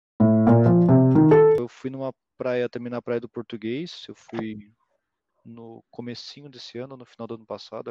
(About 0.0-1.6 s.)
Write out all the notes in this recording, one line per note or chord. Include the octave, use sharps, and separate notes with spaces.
A2
A#2
F3
C3
D#3
A4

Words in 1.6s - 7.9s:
Eu fui numa praia também na praia do Português. Eu fui no comecinho desse ano, no final do ano passado.